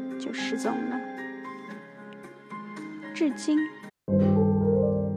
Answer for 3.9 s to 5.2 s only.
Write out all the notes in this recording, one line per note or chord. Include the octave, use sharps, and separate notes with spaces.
G2 D#3 G3 C5
G4
A4
A4
A#4
C5
D5
D5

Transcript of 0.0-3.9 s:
就失踪了，至今